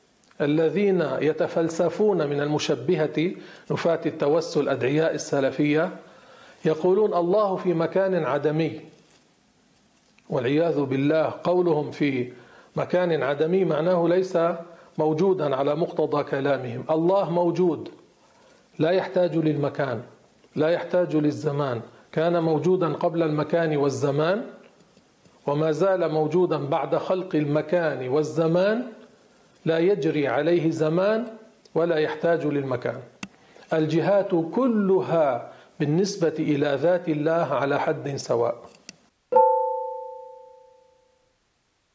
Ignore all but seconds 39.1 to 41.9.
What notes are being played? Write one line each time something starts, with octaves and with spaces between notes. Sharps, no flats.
B4 C5 A5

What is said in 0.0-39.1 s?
الذين يتفلسفون من المشبهة نفاة التوسل أدعياء السلفية يقولون الله في مكان عدمي. والعياذ بالله قولهم في مكان عدمي معناه ليس موجودا على مقتضى كلامهم. الله موجود لا يحتاج للمكان. لا يحتاج للزمان. كان موجودا قبل المكان والزمان وما زال موجودا بعد خلق المكان والزمان. لا يجري عليه زمان ولا يحتاج للمكان. الجهات كلها بالنسبة إلى ذات الله على حد سواء.